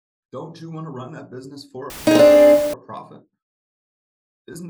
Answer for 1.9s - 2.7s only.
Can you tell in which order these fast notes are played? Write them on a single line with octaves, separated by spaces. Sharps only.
D#4 G#4 C4 D4